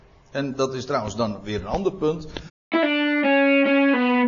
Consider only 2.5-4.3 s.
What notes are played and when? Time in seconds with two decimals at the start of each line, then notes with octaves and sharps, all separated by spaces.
2.74 E4
2.83 D4
3.24 C#4
3.66 C#4
3.93 B3